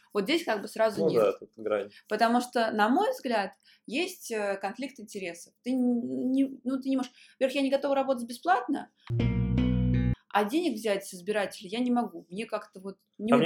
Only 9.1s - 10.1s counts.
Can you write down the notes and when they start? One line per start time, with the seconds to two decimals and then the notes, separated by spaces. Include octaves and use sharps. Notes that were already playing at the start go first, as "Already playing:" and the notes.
Already playing: A#2
9.20 B1 A#3
9.57 B1 B3
9.93 A#2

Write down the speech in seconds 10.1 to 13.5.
а денег взять с избирателей я не могу. Мне как-то вот А неудобно.